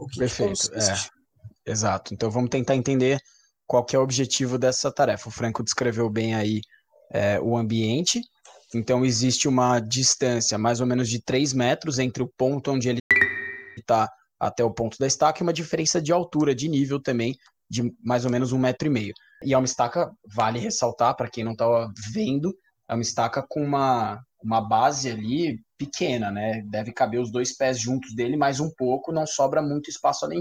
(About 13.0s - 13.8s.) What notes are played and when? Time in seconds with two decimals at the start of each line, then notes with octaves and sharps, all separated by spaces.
13.11 B6
13.16 D7
13.21 A#6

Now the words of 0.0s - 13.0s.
O que Perfeito, é. Exato. Então vamos tentar entender qual que é o objetivo dessa tarefa. O Franco descreveu bem aí é, o ambiente. Então existe uma distância mais ou menos de 3 metros entre o ponto onde ele